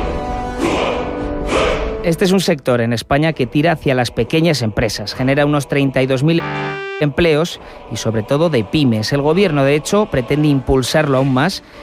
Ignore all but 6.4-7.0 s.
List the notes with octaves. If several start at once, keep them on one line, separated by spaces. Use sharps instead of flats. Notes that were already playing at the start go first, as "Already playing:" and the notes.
Already playing: D2 D3 G3
G4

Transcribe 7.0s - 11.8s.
empleos y sobre todo de pymes. El gobierno, de hecho, pretende impulsarlo aún más,